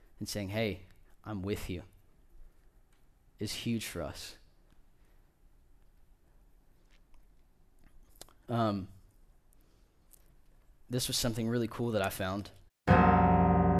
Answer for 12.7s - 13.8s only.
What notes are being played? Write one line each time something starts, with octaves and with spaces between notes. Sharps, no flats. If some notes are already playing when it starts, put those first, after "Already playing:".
C2 F#2 F3 A#3 A5